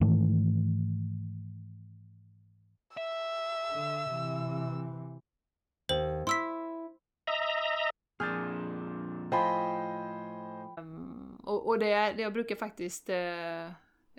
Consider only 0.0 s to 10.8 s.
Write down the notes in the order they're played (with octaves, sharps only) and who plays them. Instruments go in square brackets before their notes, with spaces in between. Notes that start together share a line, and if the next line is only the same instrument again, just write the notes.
[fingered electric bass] G#2 D#3 E3 A3
[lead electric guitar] E5 [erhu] E6
[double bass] D3
C3 E3
[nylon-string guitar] D#2 [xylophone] C5 F#7
[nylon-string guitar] E4 [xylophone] C6 E6 B6
[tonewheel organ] D#5 E5 A#5
[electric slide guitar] F2 A#2 D4 [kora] G#4 [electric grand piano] F6 G6 A6
[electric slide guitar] A2 [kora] F3 [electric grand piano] C5 D#5 G#5 [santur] G5 B5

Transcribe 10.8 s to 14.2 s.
Um, och, och det, det, jag brukar faktiskt uh,